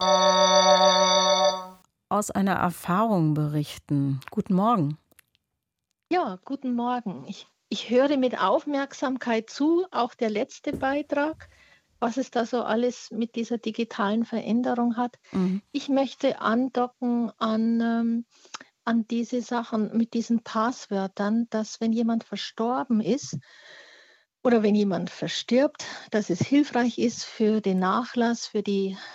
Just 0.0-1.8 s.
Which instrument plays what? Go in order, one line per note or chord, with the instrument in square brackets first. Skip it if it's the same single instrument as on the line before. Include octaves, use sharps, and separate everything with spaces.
[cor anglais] F#3 [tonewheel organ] D5 F#5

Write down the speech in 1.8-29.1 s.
aus einer Erfahrung berichten. Guten Morgen. Ja, guten Morgen. Ich, ich höre mit Aufmerksamkeit zu, auch der letzte Beitrag was es da so alles mit dieser digitalen Veränderung hat. Mhm. Ich möchte andocken an, ähm, an diese Sachen mit diesen Passwörtern, dass wenn jemand verstorben ist oder wenn jemand verstirbt, dass es hilfreich ist für den Nachlass, für die,